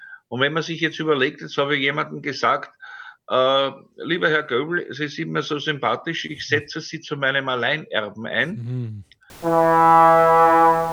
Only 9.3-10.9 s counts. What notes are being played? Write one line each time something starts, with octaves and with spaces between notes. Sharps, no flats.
E3